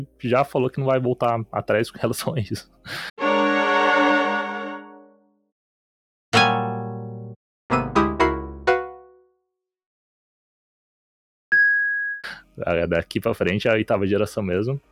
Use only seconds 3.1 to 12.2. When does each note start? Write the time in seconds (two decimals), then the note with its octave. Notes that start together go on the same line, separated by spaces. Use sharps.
3.21 G#3 D4 A#4 C#5 F#5 A#5
6.33 A#2 F#3 G3 C#5 G#5
7.70 G#1 C3 A#3 B3 E6 D#7
7.95 D2 G#3 E4 G4 D#6
8.20 C#2 E4 F#4 A#4 B5 C7
8.67 F#4 B4 F5 F#5
11.52 G#6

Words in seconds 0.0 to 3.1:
já falou que não vai voltar atrás com relação a isso.